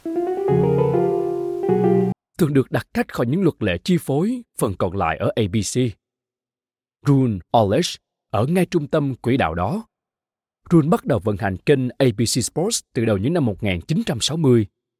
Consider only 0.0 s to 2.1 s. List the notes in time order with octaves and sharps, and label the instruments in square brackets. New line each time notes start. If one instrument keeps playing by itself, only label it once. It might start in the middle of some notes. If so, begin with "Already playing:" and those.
[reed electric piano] E4
F4
F#4
G4
E2 C#3 F3 F#4 G#4
G#4 A#4
A4 B4
F4 G4
G4
C2 B2 F#3 F#4 G#4
F4 G4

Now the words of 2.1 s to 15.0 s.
thường được đặt cách khỏi những luật lệ chi phối phần còn lại ở ABC. Rune Olesh ở ngay trung tâm quỹ đạo đó. Rune bắt đầu vận hành kênh ABC Sports từ đầu những năm 1960